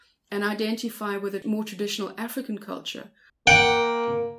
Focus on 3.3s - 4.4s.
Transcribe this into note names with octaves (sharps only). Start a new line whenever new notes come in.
A#3 F#5 G5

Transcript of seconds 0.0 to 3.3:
and identify with a more traditional African culture